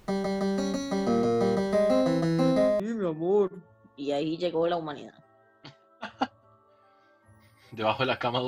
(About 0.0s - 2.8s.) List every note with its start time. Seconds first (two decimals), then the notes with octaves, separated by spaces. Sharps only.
0.08 G3
0.24 G3
0.41 G3
0.58 C#4
0.74 C#4
0.92 G3
1.07 A#2
1.23 A#2
1.41 G3
1.57 G3
1.73 G#3
1.90 C4
2.06 E3
2.23 E3
2.39 C4
2.56 G#3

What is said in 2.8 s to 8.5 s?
mi amor. Y ahí llegó la humanidad. Debajo de la cama de